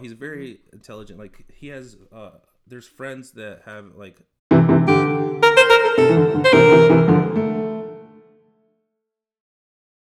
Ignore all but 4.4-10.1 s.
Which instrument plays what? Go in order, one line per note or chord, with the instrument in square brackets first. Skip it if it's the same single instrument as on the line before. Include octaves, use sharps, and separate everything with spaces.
[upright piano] C3 E3
C3 E3
[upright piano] D3 [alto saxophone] G4
[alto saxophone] A#4
C5
A#4
A4
[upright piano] C3 [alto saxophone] A4
[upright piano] E3
D3
D3
[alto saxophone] C5
[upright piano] C3 E3 [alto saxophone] A#4
[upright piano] D3
C3 E3
C3 E3
D3 F3
A3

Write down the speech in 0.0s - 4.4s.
He's very intelligent. Like he has uh there's friends that have like